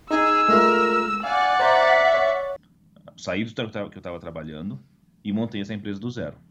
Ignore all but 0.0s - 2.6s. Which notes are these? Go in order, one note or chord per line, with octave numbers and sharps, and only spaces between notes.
D#4 G#4 E6
G#3 A3 F4 A#4
D5 F5 F#5 G#5
C5 E5 A#5 G6
C#5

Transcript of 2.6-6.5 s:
Saí do que eu estava trabalhando e montei essa empresa do zero.